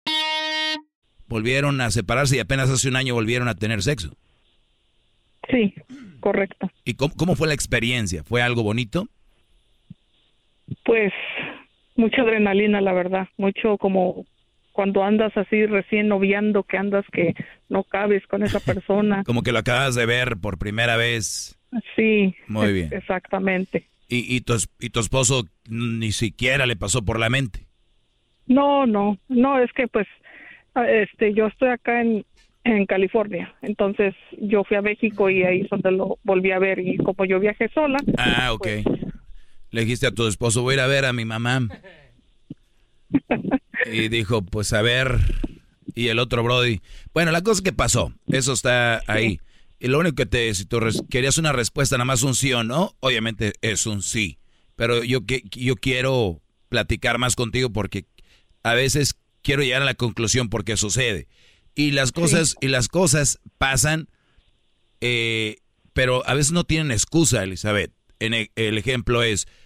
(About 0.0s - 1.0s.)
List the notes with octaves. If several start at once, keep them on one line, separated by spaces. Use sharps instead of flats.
D#4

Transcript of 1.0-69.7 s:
volvieron a separarse y apenas hace un año volvieron a tener sexo. Sí, correcto. ¿Y cómo, cómo fue la experiencia? ¿Fue algo bonito? Pues mucha adrenalina, la verdad, mucho como cuando andas así recién noviando, que andas que no cabes con esa persona. Como que lo acabas de ver por primera vez. Sí. Muy bien. Exactamente. Y, y, tu, y tu esposo ni siquiera le pasó por la mente. No, no, no, es que pues este yo estoy acá en en California, entonces yo fui a México y ahí es donde lo volví a ver y como yo viajé sola, Ah, ok. Le dijiste a tu esposo, voy a ir a ver a mi mamá. Y dijo, pues a ver. Y el otro Brody. Bueno, la cosa que pasó. Eso está ahí. Y lo único que te, si tú querías una respuesta, nada más un sí o no, obviamente es un sí. Pero yo, que, yo quiero platicar más contigo porque a veces quiero llegar a la conclusión porque sucede. Y las cosas, y las cosas pasan, eh, pero a veces no tienen excusa, Elizabeth. En e- el, ejemplo es,